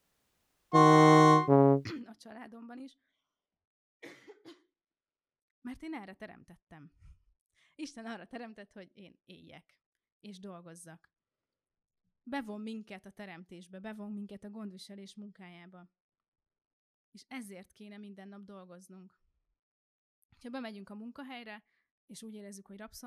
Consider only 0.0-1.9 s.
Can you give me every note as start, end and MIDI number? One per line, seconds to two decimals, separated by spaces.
0.74 1.38 51
0.74 1.45 66
0.74 1.45 84
1.48 1.74 49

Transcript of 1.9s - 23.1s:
a családomban is, mert én erre teremtettem. Isten arra teremtett, hogy én éljek, és dolgozzak. Bevon minket a teremtésbe, bevon minket a gondviselés munkájába. És ezért kéne minden nap dolgoznunk. Ha bemegyünk a munkahelyre, és úgy érezzük, hogy